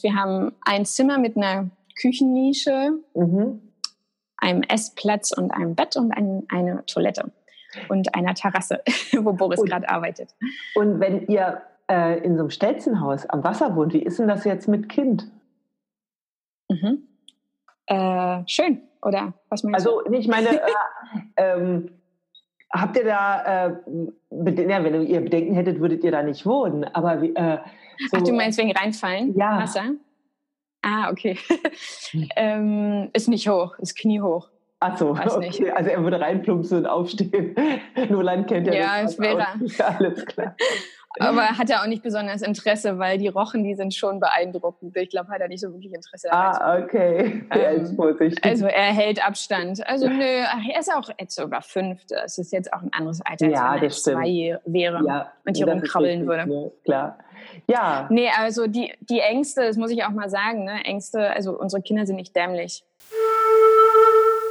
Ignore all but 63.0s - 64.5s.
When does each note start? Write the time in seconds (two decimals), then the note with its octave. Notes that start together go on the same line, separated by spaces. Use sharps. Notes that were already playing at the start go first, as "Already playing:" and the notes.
63.12 A4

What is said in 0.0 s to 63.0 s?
wir haben ein Zimmer mit einer Küchennische, mhm. einem Essplatz und einem Bett und ein, eine Toilette und einer Terrasse, wo Boris gerade arbeitet. Und wenn ihr äh, in so einem Stelzenhaus am Wasser wohnt, wie ist denn das jetzt mit Kind? Mhm. Äh, schön, oder was meinst also, du? Also, ich meine, äh, ähm, Habt ihr da, äh, ja, wenn ihr Bedenken hättet, würdet ihr da nicht wohnen. Aber wie, äh, so, Ach, du meinst wegen reinfallen? Ja. Wasser? Ah, okay. ähm, ist nicht hoch, ist kniehoch. Ach so, okay. also er würde reinplumpsen und aufstehen. Nolan kennt ja Ja, es wäre. Ja, alles klar. Aber hat er auch nicht besonders Interesse, weil die Rochen, die sind schon beeindruckend. Ich glaube, hat er nicht so wirklich Interesse daran. Ah, okay. Ähm. Also er hält Abstand. Also nö, er ist auch jetzt sogar fünf. Das ist jetzt auch ein anderes Alter, ja, als wenn er zwei wäre ja, und hier rumkrabbeln würde. Ja, klar. Ja. Nee, also die, die Ängste, das muss ich auch mal sagen, ne? Ängste, also unsere Kinder sind nicht dämlich.